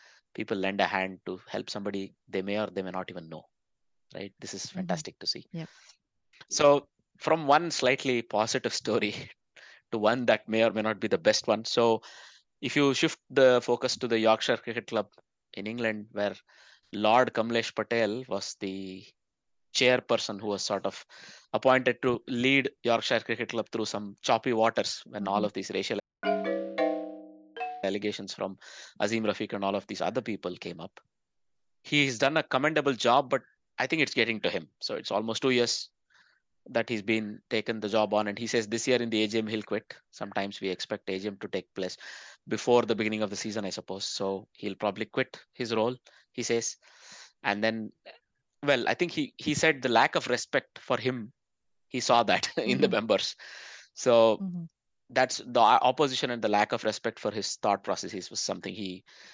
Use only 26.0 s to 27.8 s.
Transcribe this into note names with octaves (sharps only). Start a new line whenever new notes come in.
G3 D4 G#4 E5 F5
E4 B4 C#5
D#4 B4 C5 D#5 E5 G5
A#4 F#5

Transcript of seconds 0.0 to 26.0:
people lend a hand to help somebody they may or they may not even know right? This is mm-hmm. fantastic to see. Yeah. so from one slightly positive story to one that may or may not be the best one. So if you shift the focus to the yorkshire cricket club in england where lord kamlesh patel was the chairperson who was sort of appointed to lead Yorkshire Cricket Club through some choppy waters when all of these racial